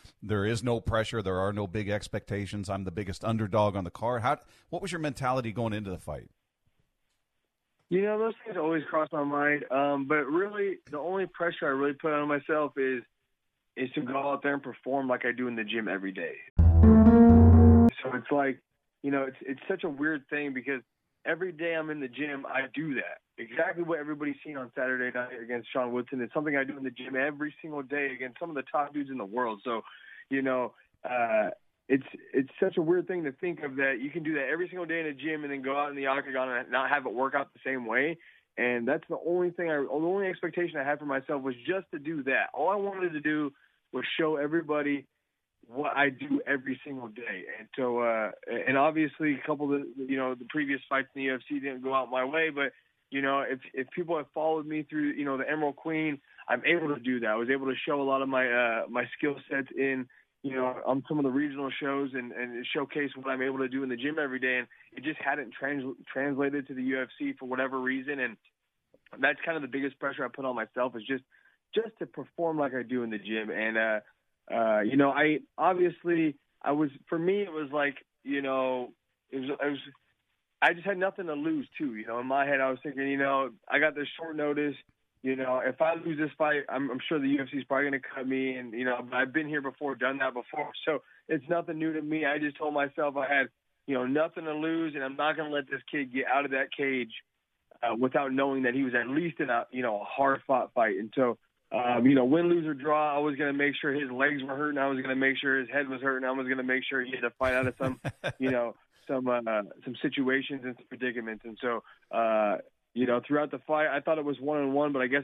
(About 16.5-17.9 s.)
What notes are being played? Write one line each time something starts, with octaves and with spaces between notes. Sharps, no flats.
E2
A3
A#3
F2
A#3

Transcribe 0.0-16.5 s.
there is no pressure, there are no big expectations, I'm the biggest underdog on the card? How, what was your mentality going into the fight? You know, those things always cross my mind. Um, but really, the only pressure I really put on myself is is to go out there and perform like I do in the gym every day.